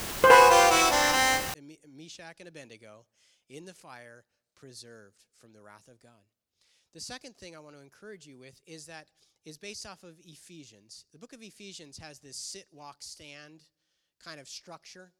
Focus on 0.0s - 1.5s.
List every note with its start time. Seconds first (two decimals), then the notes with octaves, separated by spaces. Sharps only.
0.24 C5
0.30 F#4 G#4 B4
0.50 F4 G4
0.71 E4 F#4
0.91 C4 D4
1.12 C4